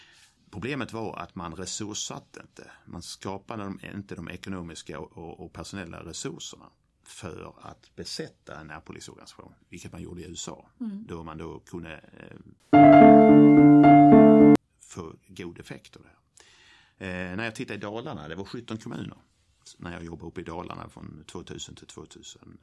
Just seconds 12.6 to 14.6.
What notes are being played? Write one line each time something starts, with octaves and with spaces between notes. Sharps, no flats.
D3 F5
E5
F5
A3
D3
D3
D3 F5
A3
D3